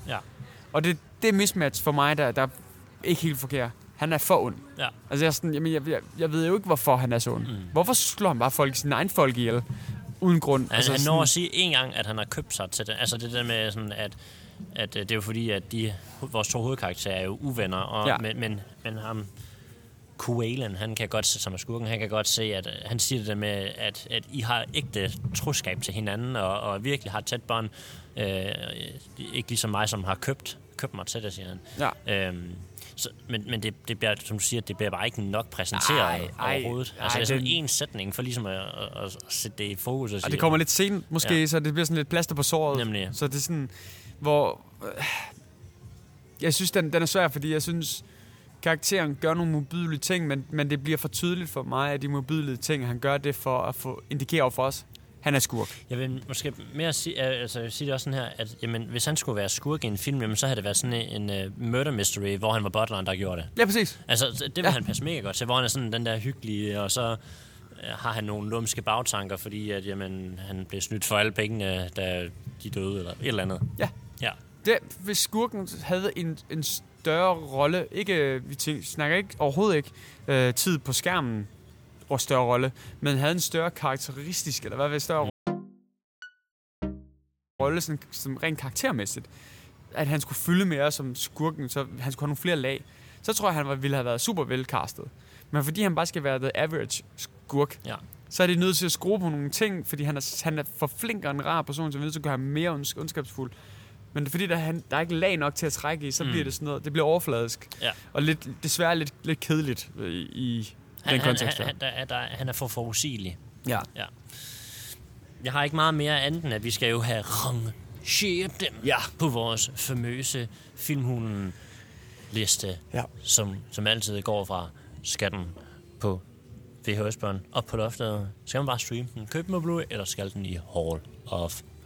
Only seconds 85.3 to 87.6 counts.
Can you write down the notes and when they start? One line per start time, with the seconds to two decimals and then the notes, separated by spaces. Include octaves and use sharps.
85.47 D#3 G3 B3 F4
86.22 F#6
86.82 C#2 G3 D#4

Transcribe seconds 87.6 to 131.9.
Rolle, sådan, som rent karaktermæssigt, at han skulle fylde mere som skurken, så han skulle have nogle flere lag, så tror jeg, han var, ville have været super velcastet. Men fordi han bare skal være the average skurk, Ja. så er de nødt til at skrue på nogle ting, fordi han er, han er for flink og en rar person, så nødt til at gøre ham mere ondsk- ondskabsfuld. Men fordi der, er han, der er ikke lag nok til at trække i, så mm. Bliver det sådan noget, det bliver overfladisk. Ja. Og lidt, desværre lidt, lidt kedeligt i, i den Han, han, kontekst. han, der. han, der, er- der, han er for forudsigelig. Ja. Jeg har ikke meget mere andet, end at vi skal jo have rangeret dem Ja. på vores famøse filmhulen liste, Ja. som, som altid går fra skatten på VHS-bånd op på loftet. Skal man bare streame den, købe den på Blu-ray, eller skal den i Hall of